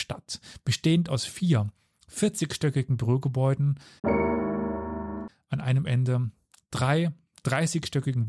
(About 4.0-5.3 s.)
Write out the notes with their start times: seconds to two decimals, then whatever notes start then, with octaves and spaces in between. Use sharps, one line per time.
4.04 G#1 D#2 E4 A#4 C#5 C#7